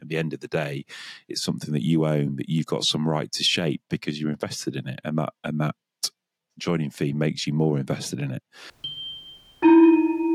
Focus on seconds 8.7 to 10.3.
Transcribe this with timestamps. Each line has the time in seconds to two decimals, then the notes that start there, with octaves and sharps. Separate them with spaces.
8.84 G7
9.62 D#4 E4 A#5 D#7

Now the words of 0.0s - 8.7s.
At the end of the day, it's something that you own that you've got some right to shape because you're invested in it, and that and that joining fee makes you more invested in it.